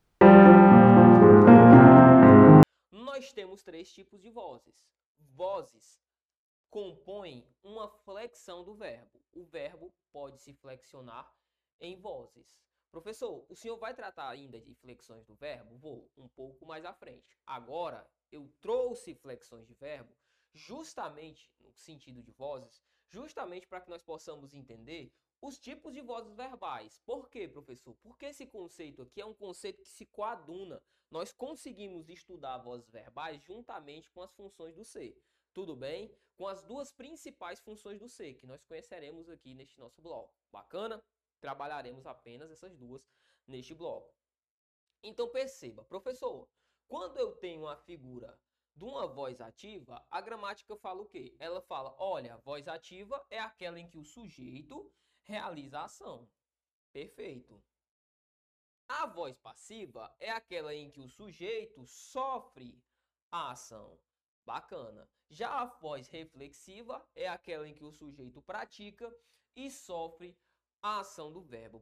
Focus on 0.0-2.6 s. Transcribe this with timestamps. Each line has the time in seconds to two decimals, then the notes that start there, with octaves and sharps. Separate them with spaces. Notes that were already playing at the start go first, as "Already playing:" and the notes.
0.21 F3 G3
0.46 F3
0.71 A#2
0.97 F3
1.22 G#2 G#3
1.47 A#2 F3 A#3
1.72 C3 F3 C4
1.97 F3
2.23 G#2
2.47 D#3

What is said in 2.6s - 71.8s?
nós temos três tipos de vozes. Vozes compõem uma flexão do verbo. O verbo pode se flexionar em vozes. Professor, o senhor vai tratar ainda de flexões do verbo? Vou, um pouco mais à frente. Agora, eu trouxe flexões de verbo justamente no sentido de vozes, justamente para que nós possamos entender os tipos de vozes verbais. Por quê, professor? Porque esse conceito aqui é um conceito que se coaduna. Nós conseguimos estudar vozes verbais juntamente com as funções do ser. Tudo bem? Com as duas principais funções do ser, que nós conheceremos aqui neste nosso bloco. Bacana? Trabalharemos apenas essas duas neste bloco. Então perceba, professor, quando eu tenho uma figura de uma voz ativa, a gramática fala o quê? Ela fala, olha, a voz ativa é aquela em que o sujeito realiza a ação. Perfeito. A voz passiva é aquela em que o sujeito sofre a ação. Bacana. Já a voz reflexiva é aquela em que o sujeito pratica e sofre a ação do verbo.